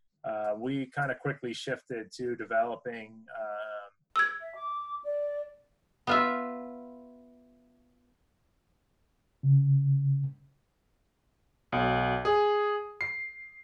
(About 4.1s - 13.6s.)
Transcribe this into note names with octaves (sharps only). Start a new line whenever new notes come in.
E6 G#6
E5
D6
D5
B3 F4 E5
C#3
B1
G#4
C7